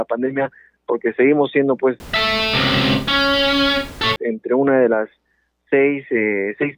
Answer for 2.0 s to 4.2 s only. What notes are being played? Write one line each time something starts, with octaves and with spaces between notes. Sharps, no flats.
A4 E5
C#2 C3
C#4
A4 C#5